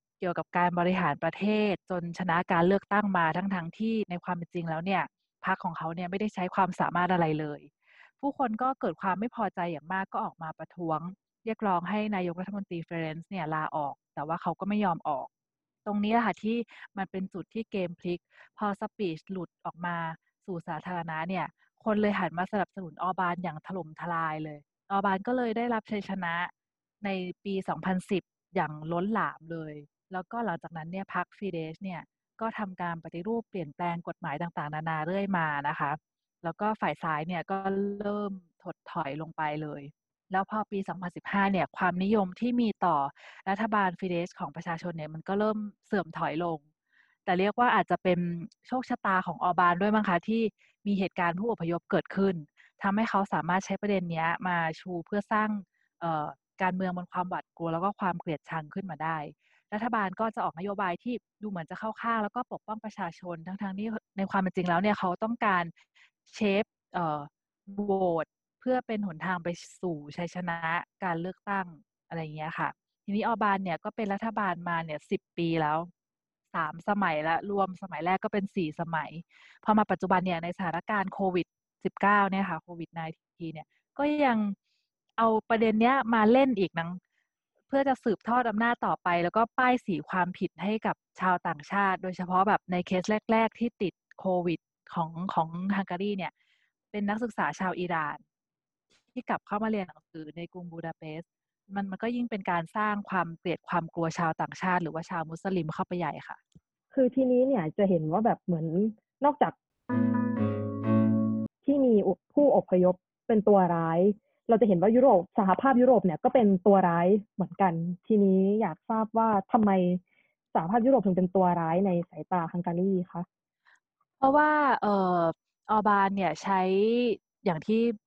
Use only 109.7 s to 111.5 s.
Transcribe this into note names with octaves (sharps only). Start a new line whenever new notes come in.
A2 B3
B3
G#2 C#4
A2 C#4